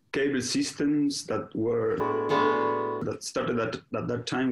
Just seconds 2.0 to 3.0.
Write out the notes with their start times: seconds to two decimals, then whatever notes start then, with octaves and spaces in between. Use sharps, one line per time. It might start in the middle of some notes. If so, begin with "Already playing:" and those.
Already playing: A2 G#3 B3 D4 F#4
2.29 A2 G#3 B3 D4 F#4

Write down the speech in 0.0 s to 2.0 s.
cable systems that were